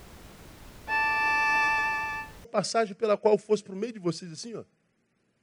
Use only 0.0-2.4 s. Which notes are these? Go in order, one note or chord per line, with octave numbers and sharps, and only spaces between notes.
A5 D6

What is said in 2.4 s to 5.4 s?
passagem pela qual eu fosse para o meio de vocês, assim, ó.